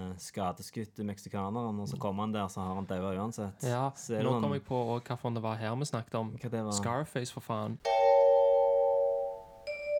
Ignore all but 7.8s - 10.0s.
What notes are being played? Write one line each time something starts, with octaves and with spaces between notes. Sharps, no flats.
A#4 C#5 E5 G5 A5
D5